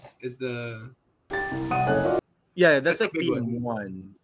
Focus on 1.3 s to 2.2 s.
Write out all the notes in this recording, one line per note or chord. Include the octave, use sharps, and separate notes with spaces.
G4 A6
C2
C3 G3 F#5 D#6 D#7
F#1 A4 C#5 D#5 G#5 F#6
F4 F#4 A#4 D5 D#5 F#5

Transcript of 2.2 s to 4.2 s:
yeah that's, that's like PM one.